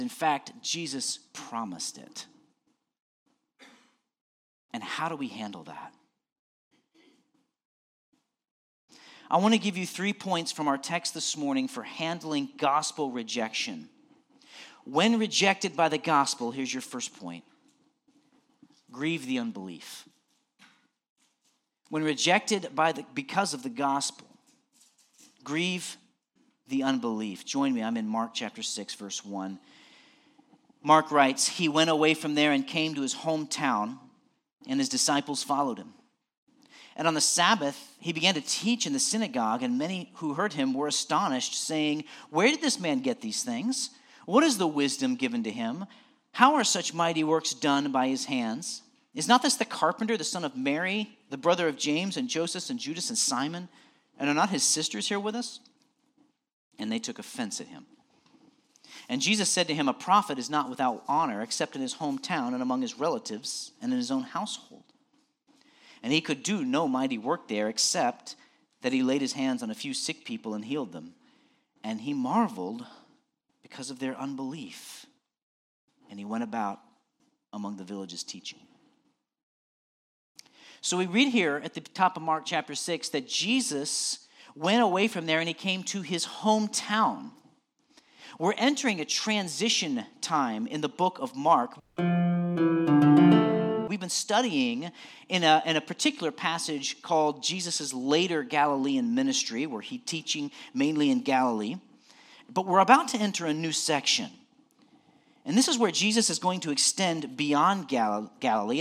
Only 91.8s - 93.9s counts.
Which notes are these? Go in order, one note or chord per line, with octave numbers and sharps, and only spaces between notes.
F3
E3
D3
D3
F3
A3